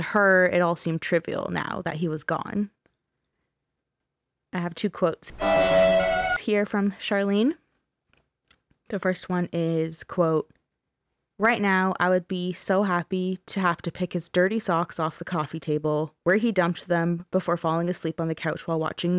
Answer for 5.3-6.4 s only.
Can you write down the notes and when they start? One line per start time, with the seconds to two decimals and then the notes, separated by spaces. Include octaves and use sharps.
5.41 G2 G3 E5
5.56 F#2 F#3
5.70 F#2 F#3
6.00 F#5